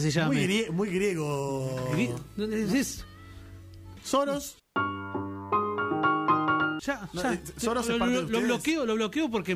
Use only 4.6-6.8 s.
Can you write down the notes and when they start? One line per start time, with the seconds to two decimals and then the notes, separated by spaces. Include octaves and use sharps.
4.76 G2 C#6 F6
5.14 G2
5.52 G#3 C6 D#6
5.78 C#6 F6
5.91 D#3
6.03 C#6 F6
6.28 D#3 C6 D#6
6.48 C#6 F6
6.60 F6